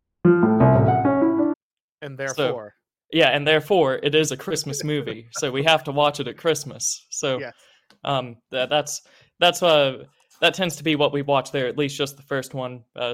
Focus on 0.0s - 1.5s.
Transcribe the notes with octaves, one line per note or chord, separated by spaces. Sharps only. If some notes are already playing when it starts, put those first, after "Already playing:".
F3
A2
C2
A1
F#5
C#4
E4
D4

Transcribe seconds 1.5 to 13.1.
And therefore, so, yeah, and therefore it is a Christmas movie, so we have to watch it at Christmas. So, yes. um, that, that's that's uh that tends to be what we watch there, at least just the first one, uh,